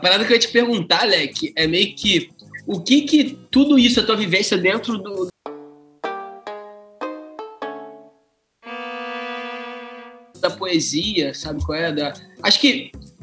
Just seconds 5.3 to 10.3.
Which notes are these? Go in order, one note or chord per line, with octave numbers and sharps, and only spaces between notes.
D3
G3 A#3 G4
G#3
D#4 F#4 C5
A4
D3 A3 C#4
A#3 B3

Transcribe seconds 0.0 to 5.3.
parada que eu ia te perguntar, Leque, é meio que o que que tudo isso, a tua vivência dentro do-